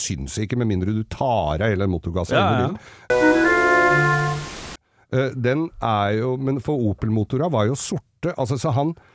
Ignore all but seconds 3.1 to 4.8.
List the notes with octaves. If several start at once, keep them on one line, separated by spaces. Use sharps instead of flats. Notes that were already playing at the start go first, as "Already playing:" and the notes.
Already playing: B2 B4
D#4
E4
D2 F4
D3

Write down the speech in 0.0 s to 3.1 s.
Syns ikke, med mindre du tar av hele motorgassen. Ja, ja.